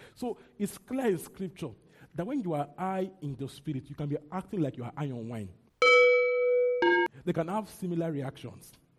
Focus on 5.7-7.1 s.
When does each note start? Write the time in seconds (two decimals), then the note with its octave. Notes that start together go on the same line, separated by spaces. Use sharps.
5.82 B4
6.82 F4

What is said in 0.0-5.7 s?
So it's clear in scripture that when you are high in the spirit, you can be acting like you are high on wine.